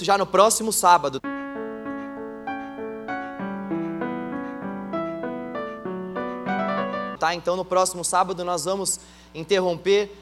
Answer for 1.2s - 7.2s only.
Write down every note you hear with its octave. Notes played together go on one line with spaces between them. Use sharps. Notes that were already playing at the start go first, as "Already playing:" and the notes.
C#4
A3
C#4
A3
C#4 G5
A3
C#4 F#5
G3
E3
B3
C#4
G3
E3 E5
B3
A3 D5
F#3
B3 D5
G3 F#5
E5
D5
B3 C#5
D5